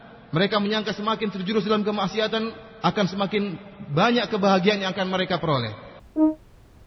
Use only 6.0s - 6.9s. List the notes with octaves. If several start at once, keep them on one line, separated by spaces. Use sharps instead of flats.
D#4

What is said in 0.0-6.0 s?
Mereka menyangka semakin terjerumus dalam kemaksiatan akan semakin banyak kebahagiaan yang akan mereka peroleh.